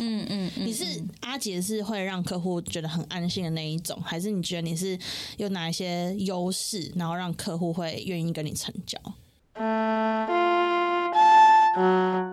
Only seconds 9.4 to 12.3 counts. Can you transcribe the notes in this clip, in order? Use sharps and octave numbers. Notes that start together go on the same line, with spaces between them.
A3
F4
A5
F#3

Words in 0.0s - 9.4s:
嗯嗯嗯，你是阿杰是会让客户觉得很安心的那一种，还是你觉得你是有哪一些优势，然后让客户会愿意跟你成交？